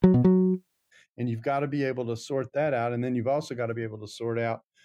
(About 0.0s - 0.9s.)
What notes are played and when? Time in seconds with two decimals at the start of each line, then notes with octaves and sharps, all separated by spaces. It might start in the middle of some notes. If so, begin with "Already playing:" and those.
0.04 F#3
0.14 B2
0.24 F#3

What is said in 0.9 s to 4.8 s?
And you've got to be able to sort that out. And then you've also got to be able to sort out